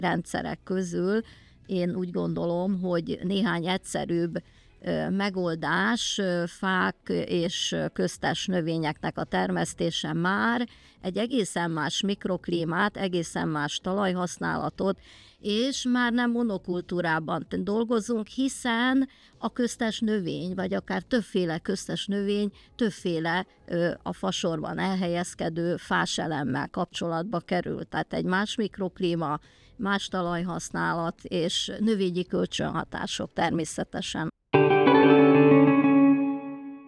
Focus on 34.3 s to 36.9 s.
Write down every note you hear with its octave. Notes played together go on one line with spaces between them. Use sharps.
D3 G4
D3 G4
C#4 B4
A4
D3 G4
A4
C#4
D3
C#4
C#4
C#4